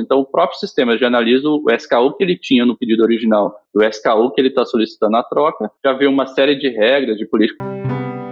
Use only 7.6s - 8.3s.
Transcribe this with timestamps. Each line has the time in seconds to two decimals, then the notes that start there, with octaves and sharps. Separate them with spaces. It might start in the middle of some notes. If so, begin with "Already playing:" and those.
Already playing: C3 G3
7.84 C3
7.89 C#3 B3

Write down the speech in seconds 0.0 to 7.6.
Então, o próprio sistema já analisa o SKU que ele tinha no pedido original, o SKU que ele está solicitando a troca, já vê uma série de regras de política